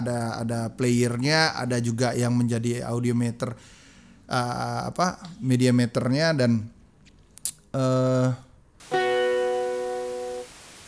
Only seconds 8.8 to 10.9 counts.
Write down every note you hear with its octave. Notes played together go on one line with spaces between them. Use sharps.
B3 F#4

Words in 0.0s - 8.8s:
ada ada playernya, ada juga yang menjadi audiometer uh, apa media meternya dan eh